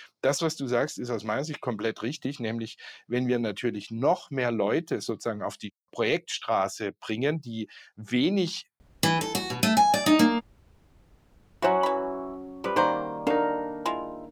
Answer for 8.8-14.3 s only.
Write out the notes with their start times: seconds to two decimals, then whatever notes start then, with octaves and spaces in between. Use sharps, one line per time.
9.03 E3
9.21 A4
9.35 F#4
9.50 B2
9.63 A3
9.77 G#5
9.94 D5
10.06 D#4
10.19 A#3
11.62 F#3 C#4 E4 F#4 C5 F#5
11.83 E3 B5
12.64 F3 G3 B4
12.76 D#3 A#3 C4 F#4 C5 D5
13.27 F#3 D4 D#4 A#4 F5
13.86 G#3 E4 F4